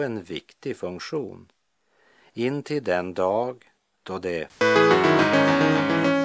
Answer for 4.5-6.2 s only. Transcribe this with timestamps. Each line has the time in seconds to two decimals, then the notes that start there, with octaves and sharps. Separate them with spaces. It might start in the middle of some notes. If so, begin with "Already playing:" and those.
4.61 A2 B4
4.76 E3 G#4
4.91 F#2 F#4
5.04 D#3 E4
5.19 G#2 D#4
5.32 D#3 C#4
5.48 E2
5.61 D#3
5.75 G#2
5.89 E3
6.04 C#4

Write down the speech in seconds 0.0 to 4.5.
en viktig funktion in till den dag då det